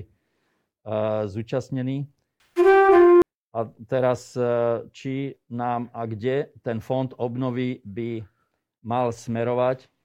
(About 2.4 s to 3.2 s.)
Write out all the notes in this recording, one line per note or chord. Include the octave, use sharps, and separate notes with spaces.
F4
G4
F4